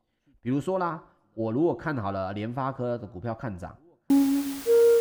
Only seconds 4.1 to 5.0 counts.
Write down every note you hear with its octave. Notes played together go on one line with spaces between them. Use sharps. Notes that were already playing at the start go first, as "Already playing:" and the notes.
Already playing: C#4
A#4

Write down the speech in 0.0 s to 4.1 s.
比如说啦，我如果看好了联发科的股票看涨，